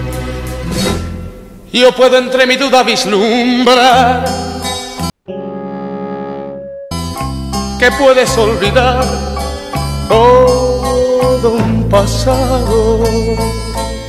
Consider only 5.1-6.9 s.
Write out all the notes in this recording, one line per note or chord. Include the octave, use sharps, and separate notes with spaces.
C#2 F#3 G3 G#4 C#5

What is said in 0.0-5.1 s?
Yo puedo entre mi duda vislumbrar